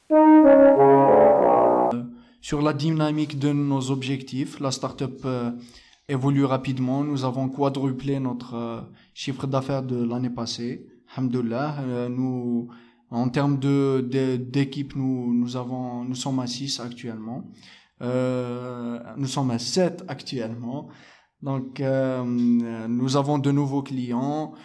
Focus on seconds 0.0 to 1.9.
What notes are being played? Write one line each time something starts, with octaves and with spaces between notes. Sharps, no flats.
D#4
C#4
C#3
D2
B1